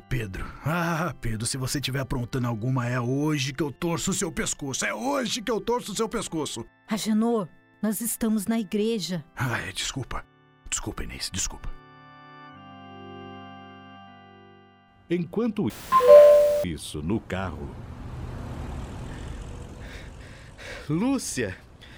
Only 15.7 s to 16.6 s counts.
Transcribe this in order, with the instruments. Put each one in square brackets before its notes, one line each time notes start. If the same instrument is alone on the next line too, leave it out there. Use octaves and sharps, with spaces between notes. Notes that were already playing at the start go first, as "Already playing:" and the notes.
[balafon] C6
B4
D5
E5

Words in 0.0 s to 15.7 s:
Pedro. Ah, Pedro, se você estiver aprontando alguma, é hoje que eu torço o seu pescoço. É hoje que eu torço o seu pescoço. Agenor, nós estamos na igreja. Ah, é, desculpa. Desculpa, Inês, desculpa. Enquanto